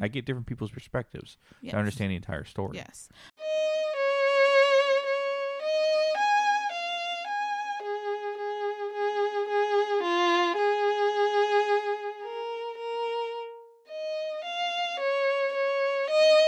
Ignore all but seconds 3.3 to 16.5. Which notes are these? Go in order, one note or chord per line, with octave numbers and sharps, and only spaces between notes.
D#5
C#5
C#5
D#5
G#5
F5
G#5
G#4
G#4
G#4
G#4
F4
G#4
A#4
A#4
D#5
F5
C#5
C#5
D#5